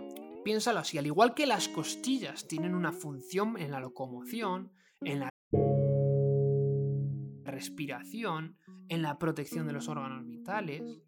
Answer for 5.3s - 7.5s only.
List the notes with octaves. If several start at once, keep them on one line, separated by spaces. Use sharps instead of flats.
G#2 C#3